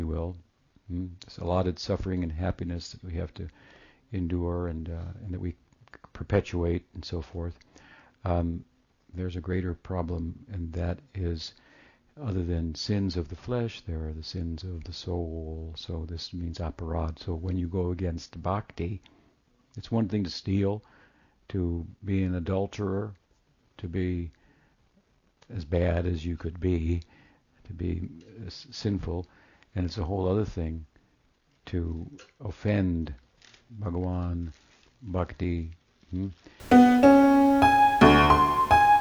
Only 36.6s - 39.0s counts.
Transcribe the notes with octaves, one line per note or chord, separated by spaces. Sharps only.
B3
C#4
G#5
D2
C6
G#5